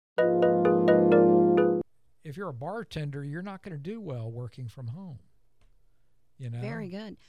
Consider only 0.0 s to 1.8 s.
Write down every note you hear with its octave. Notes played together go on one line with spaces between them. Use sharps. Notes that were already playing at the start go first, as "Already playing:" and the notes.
G#2 F3 A#3 F4 B4 D#5
B4 D#5
G#4 B4
B4 D#5
A#4 D5
G#4 B4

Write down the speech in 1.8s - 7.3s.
if you're a bartender, you're not going to do well working from home. You know, Very good.